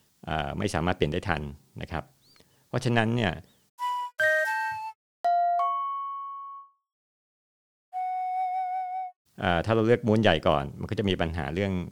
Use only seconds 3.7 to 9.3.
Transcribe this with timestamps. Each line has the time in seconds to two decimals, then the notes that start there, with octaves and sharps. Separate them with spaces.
3.80 B5
4.20 D#5 G6 A#6
4.46 A5
5.24 F5
5.59 C#6
7.93 F#5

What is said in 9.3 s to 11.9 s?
ถ้าเราเลือกม้วนใหญ่ก่อน มันก็จะมีปัญหาเรื่อง